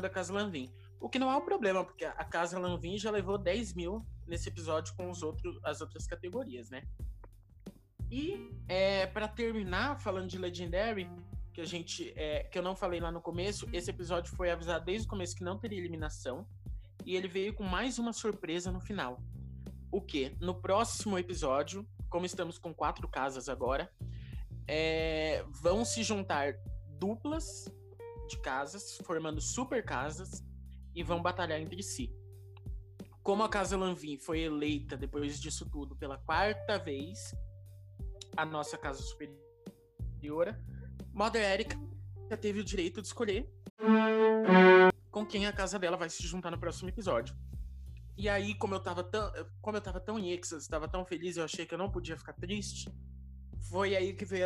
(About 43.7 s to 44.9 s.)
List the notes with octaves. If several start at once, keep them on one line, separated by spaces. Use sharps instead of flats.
A3
F#3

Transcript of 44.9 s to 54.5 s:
com quem a casa dela vai se juntar no próximo episódio. E aí, como eu tava tão, como eu tava tão em êxtase, estava tão feliz, eu achei que eu não podia ficar triste. Foi aí que veio